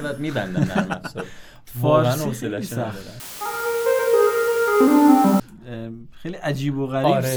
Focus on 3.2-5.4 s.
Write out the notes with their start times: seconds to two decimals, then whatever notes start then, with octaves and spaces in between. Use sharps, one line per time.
3.41 G#4
3.46 A#4
3.66 A#4
3.86 C5
3.99 A#4
4.13 G#4
4.27 A#4
4.47 A#4
4.67 G#4
4.80 C4
4.88 D4
5.08 C4
5.24 G3